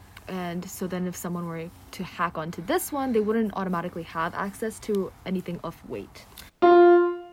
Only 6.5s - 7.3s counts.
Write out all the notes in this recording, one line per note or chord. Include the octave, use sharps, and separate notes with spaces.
F4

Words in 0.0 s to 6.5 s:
and so then if someone were to hack onto this one, they wouldn't automatically have access to anything of weight.